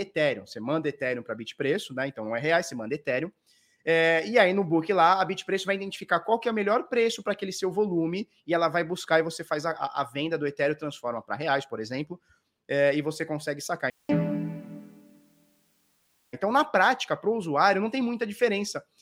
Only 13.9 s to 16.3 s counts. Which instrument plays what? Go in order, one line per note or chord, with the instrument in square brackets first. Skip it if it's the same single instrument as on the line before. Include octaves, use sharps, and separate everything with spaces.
[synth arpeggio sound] E3 G#3 B3 D4